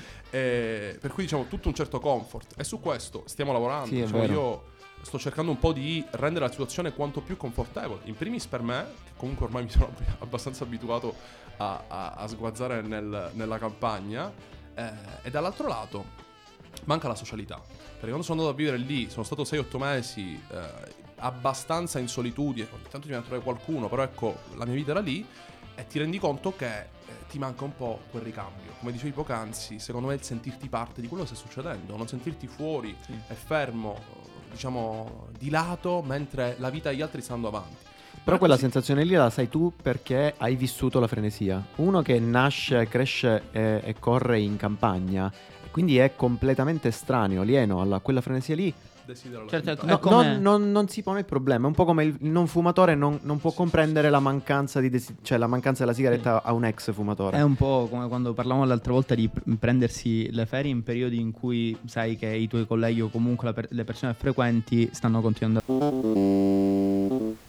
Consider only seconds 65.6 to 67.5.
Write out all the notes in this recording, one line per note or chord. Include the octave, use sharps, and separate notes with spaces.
C3
D3
C3
A2
G2
C3
A2